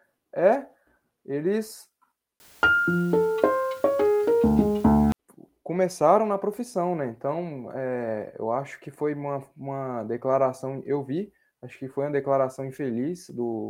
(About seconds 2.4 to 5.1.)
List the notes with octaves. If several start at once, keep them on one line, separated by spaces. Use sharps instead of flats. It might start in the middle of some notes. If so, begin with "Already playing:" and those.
F6
F3
A4
C5
C#5
G#4
A#4
D2
G#3
D2